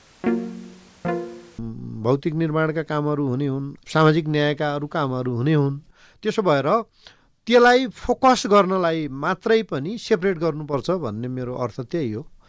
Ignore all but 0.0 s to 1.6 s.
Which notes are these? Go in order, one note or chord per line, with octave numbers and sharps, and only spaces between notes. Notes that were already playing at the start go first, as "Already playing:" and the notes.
F#3 A#3 F4
F3 A#3 F4 B4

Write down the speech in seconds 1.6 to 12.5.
भौतिक निर्माणका कामहरू हुने हुन् सामाजिक न्यायका अरू कामहरू हुने हुन्। त्यसो भएर त्यसलाई फोकस गर्नलाई मात्रै पनि सेपरेट गर्नुपर्छ भन्ने मेरो अर्थ त्यही हो।